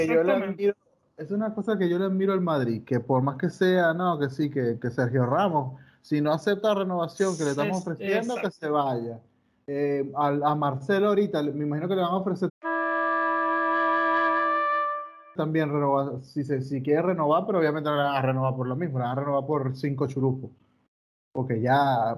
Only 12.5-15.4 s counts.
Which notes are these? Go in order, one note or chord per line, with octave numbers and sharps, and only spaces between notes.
E4 D5